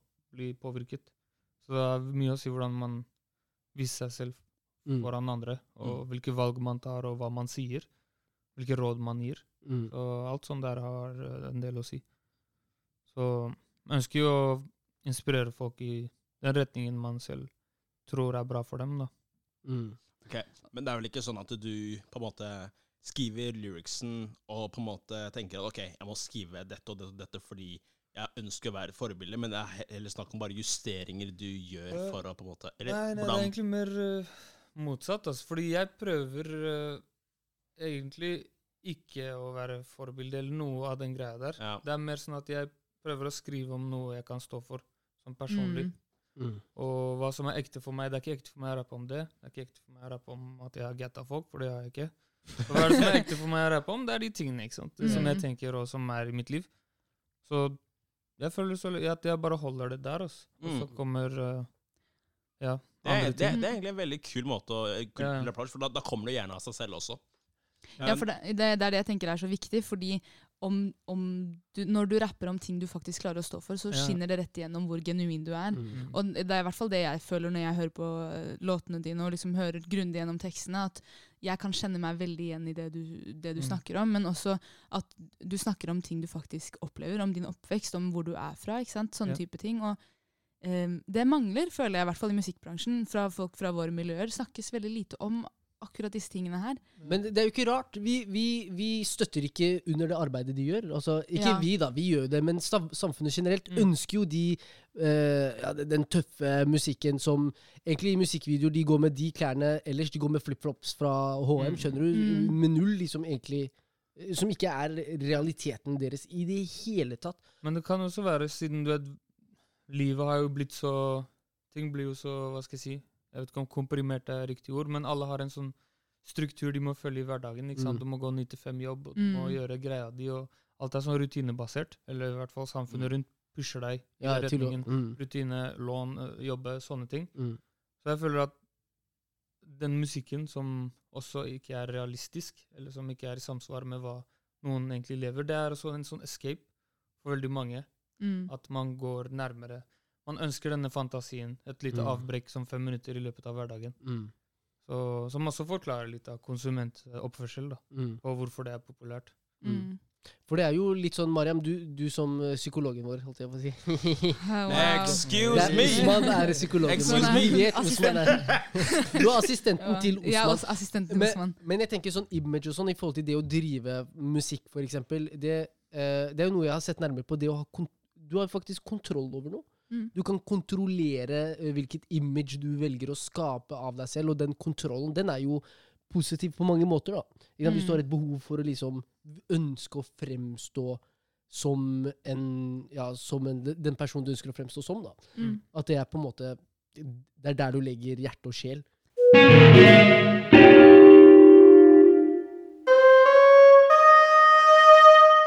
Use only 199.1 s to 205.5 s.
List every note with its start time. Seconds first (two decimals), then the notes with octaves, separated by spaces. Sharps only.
199.18 B4
199.34 C#4
199.49 A#2 D#3 A#4
199.73 G#3 F#4
199.85 E5
200.53 D#4 F4 G4 C#5 D5
202.87 C5
203.26 C#5
203.90 D#5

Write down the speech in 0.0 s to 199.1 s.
bli påvirket. Så det er mye å si hvordan man viser seg selv Mm. foran andre, og hvilke valg man tar, og hva man sier. Hvilke råd man gir. Mm. Så alt sånt der har eh, en del å si. Så jeg ønsker jo å inspirere folk i den retningen man selv tror er bra for dem, da. Mm. Okay. Men det er vel ikke sånn at du på en måte skriver lyricsen og på en måte tenker at ok, jeg må skrive dette og dette, og dette fordi jeg ønsker å være forbilde, men det er heller snakk om bare justeringer du gjør for å på en måte Eller Nei, nei, det er egentlig mer uh, motsatt. Altså, fordi jeg prøver uh, egentlig ikke å være forbilde eller noe av den greia der. Ja. Det er mer sånn at jeg prøver å skrive om noe jeg kan stå for, som personlig. Mm. Mm. Og hva som er ekte for meg. Det er ikke ekte for meg å rappe om det. Det er ikke ekte for meg å rappe om at jeg har gatta folk, for det har jeg ikke. Så hva er det som er ekte for meg å rappe om? Det er de tingene ikke sant? som jeg Mm. tenker og som er i mitt liv. Så jeg føler så at jeg bare holder det der, altså. Og så Mm. kommer uh, ja, det er, det, det er egentlig en veldig kul måte å kul Ja. for da, da kommer det gjerne av seg selv også. Ja, for det, det, det er det jeg tenker er så viktig, fordi om, om du, når du rapper om ting du faktisk klarer å stå for, så Ja. skinner det rett igjennom hvor genuin du er. Mm. Og det er i hvert fall det jeg føler når jeg hører på eh, låtene dine og liksom hører grundig gjennom tekstene, at jeg kan kjenne meg veldig igjen i det du, det du Mm. snakker om, men også at du snakker om ting du faktisk opplever, om din oppvekst, om hvor du er fra, ikke sant? sånne Ja. type ting. Og um, det mangler, føler jeg i hvert fall i musikkbransjen, fra folk fra våre miljøer, snakkes veldig lite om akkurat disse tingene her. Men det er jo ikke rart. Vi, vi, vi støtter ikke under det arbeidet de gjør. Altså, ikke Ja. vi, da. Vi gjør det, men samfunnet generelt Mm. ønsker jo de uh, ja, den tøffe musikken som Egentlig i musikkvideoer de går med de klærne ellers. De går med flipflops fra HM, Mm. skjønner du? Mm. Med null, liksom, egentlig. eh, Som ikke er realiteten deres i det hele tatt. Men det kan også være, siden du vet Livet har jo blitt så Ting blir jo så, hva skal jeg si Jeg vet ikke om komprimert er riktig ord, men alle har en sånn struktur de må følge i hverdagen. ikke sant? Mm. Du må gå 9 til 5 jobb, og du må Mm. gjøre greia di, og alt er sånn rutinebasert. Eller i hvert fall samfunnet rundt pusher deg i Ja, retningen. mm, Rutine, lån, jobbe, sånne ting. mm, Så jeg føler at den musikken som også ikke er realistisk, eller som ikke er i samsvar med hva noen egentlig lever, det er også en sånn escape for veldig mange. Mm. At man går nærmere. Man ønsker denne fantasien, et lite Mm. avbrekk som fem minutter i løpet av hverdagen. mm, Så, som også forklarer litt av konsumentoppførsel, da, mm. og hvorfor det er populært. Mm. For det er jo litt sånn, Mariam, du, du som eh, psykologen vår, holdt jeg på å si. Wow. Excuse Det me! Usman er psykologen Excuse vår. me. Vi vet Usman er Du er assistenten Ja. til Jeg er Osman. også assistenten til Osman. Men, men jeg tenker sånn image og sånn i forhold til det å drive musikk, eksempel. Det, eh, det er jo noe jeg har sett nærmere på. Det å ha kon du har faktisk kontroll over noe. Mm. Du kan kontrollere eh, hvilket image du velger å skape av deg selv, og den kontrollen den er jo positiv på mange måter. da. Mm. Hvis du Mm. har et behov for å liksom ønske å fremstå som en, ja, som en, den personen du ønsker å fremstå som. da. Mm. At det er på en måte Det er der du legger hjerte og sjel.